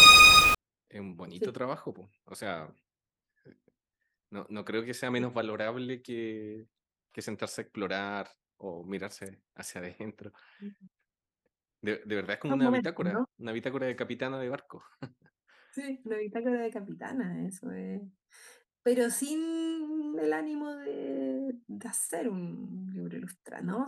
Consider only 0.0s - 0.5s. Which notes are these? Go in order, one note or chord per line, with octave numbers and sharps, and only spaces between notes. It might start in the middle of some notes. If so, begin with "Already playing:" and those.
Already playing: D#6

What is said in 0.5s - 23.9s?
es un bonito Sí. trabajo, pues. O sea, no, no creo que sea menos valorable que, que sentarse a explorar o mirarse hacia adentro. De, de verdad es como una bitácora, ¿no? una bitácora de capitana de barco. Sí, una bitácora de capitana, eso es. Pero sin el ánimo de, de hacer un libro ilustrado, ¿no?